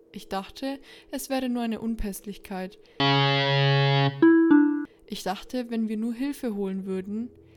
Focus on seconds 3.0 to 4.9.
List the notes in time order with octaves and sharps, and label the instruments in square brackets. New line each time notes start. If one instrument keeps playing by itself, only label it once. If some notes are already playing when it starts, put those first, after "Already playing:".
Already playing: [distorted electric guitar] C#3
[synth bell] E4
D4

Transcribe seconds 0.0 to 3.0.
Ich dachte, es wäre nur eine Unpässlichkeit.